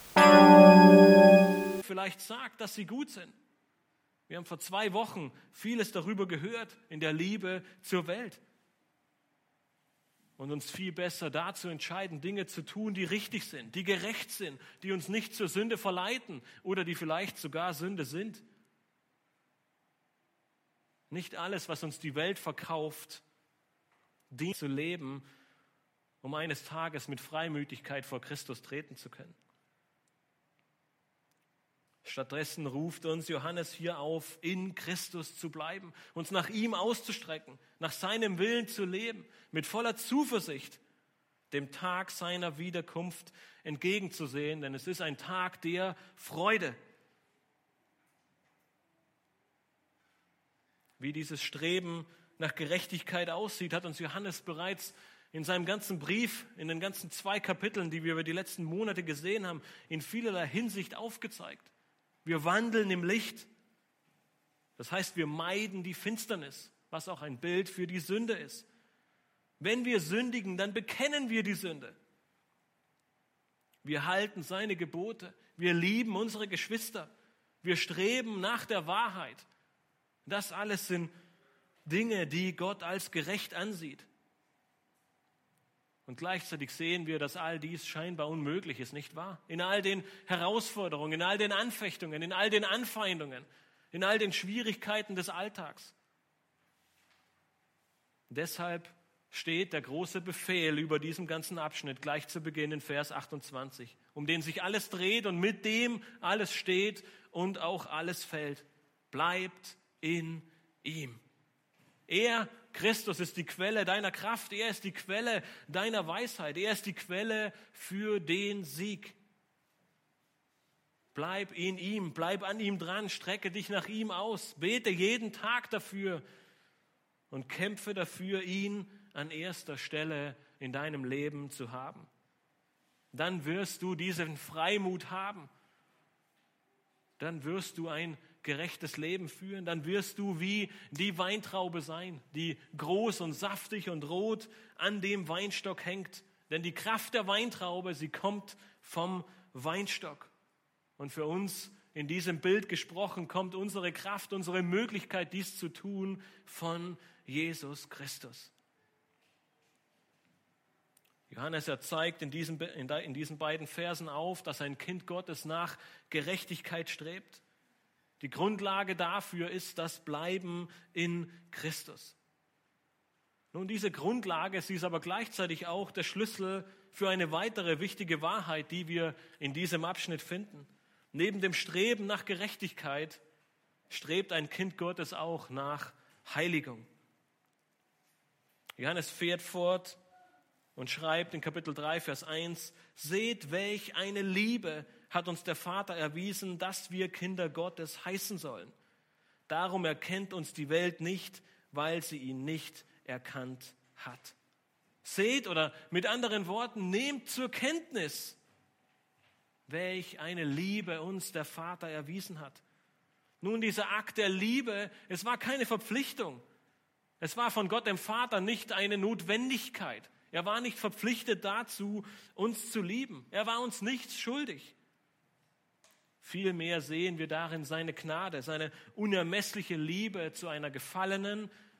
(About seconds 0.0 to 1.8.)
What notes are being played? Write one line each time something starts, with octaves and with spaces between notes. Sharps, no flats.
F#3 G3 D4 G4 G#6 D#7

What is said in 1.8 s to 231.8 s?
vielleicht sagt, dass sie gut sind. Wir haben vor zwei Wochen vieles darüber gehört in der Liebe zur Welt. Und uns viel besser dazu entscheiden, Dinge zu tun, die richtig sind, die gerecht sind, die uns nicht zur Sünde verleiten oder die vielleicht sogar Sünde sind. Nicht alles, was uns die Welt verkauft, dient zu leben, um eines Tages mit Freimütigkeit vor Christus treten zu können. Stattdessen ruft uns Johannes hier auf, in Christus zu bleiben, uns nach ihm auszustrecken, nach seinem Willen zu leben, mit voller Zuversicht dem Tag seiner Wiederkunft entgegenzusehen, denn es ist ein Tag der Freude. Wie dieses Streben nach Gerechtigkeit aussieht, hat uns Johannes bereits in seinem ganzen Brief, in den ganzen zwei Kapiteln, die wir über die letzten Monate gesehen haben, in vielerlei Hinsicht aufgezeigt. Wir wandeln im Licht. Das heißt, wir meiden die Finsternis, was auch ein Bild für die Sünde ist. Wenn wir sündigen, dann bekennen wir die Sünde. Wir halten seine Gebote. Wir lieben unsere Geschwister. Wir streben nach der Wahrheit. Das alles sind Dinge, die Gott als gerecht ansieht. Und gleichzeitig sehen wir, dass all dies scheinbar unmöglich ist, nicht wahr? In all den Herausforderungen, in all den Anfechtungen, in all den Anfeindungen, in all den Schwierigkeiten des Alltags. Deshalb steht der große Befehl über diesem ganzen Abschnitt gleich zu Beginn in Vers 28, um den sich alles dreht und mit dem alles steht und auch alles fällt. Bleibt in ihm. Er, Christus, ist die Quelle deiner Kraft. Er ist die Quelle deiner Weisheit. Er ist die Quelle für den Sieg. Bleib in ihm, bleib an ihm dran, strecke dich nach ihm aus, bete jeden Tag dafür und kämpfe dafür, ihn an erster Stelle in deinem Leben zu haben. Dann wirst du diesen Freimut haben. Dann wirst du ein gerechtes Leben führen, dann wirst du wie die Weintraube sein, die groß und saftig und rot an dem Weinstock hängt. Denn die Kraft der Weintraube, sie kommt vom Weinstock. Und für uns in diesem Bild gesprochen, kommt unsere Kraft, unsere Möglichkeit, dies zu tun, von Jesus Christus. Johannes er zeigt in diesen, in diesen beiden Versen auf, dass ein Kind Gottes nach Gerechtigkeit strebt. Die Grundlage dafür ist das Bleiben in Christus. Nun, diese Grundlage, sie ist aber gleichzeitig auch der Schlüssel für eine weitere wichtige Wahrheit, die wir in diesem Abschnitt finden. Neben dem Streben nach Gerechtigkeit strebt ein Kind Gottes auch nach Heiligung. Johannes fährt fort und schreibt in Kapitel 3, Vers 1, Seht, welch eine Liebe hat uns der Vater erwiesen, dass wir Kinder Gottes heißen sollen. Darum erkennt uns die Welt nicht, weil sie ihn nicht erkannt hat. Seht oder mit anderen Worten, nehmt zur Kenntnis, welch eine Liebe uns der Vater erwiesen hat. Nun, dieser Akt der Liebe, es war keine Verpflichtung. Es war von Gott dem Vater nicht eine Notwendigkeit. Er war nicht verpflichtet dazu, uns zu lieben. Er war uns nichts schuldig. Vielmehr sehen wir darin seine Gnade, seine unermessliche Liebe zu einer gefallenen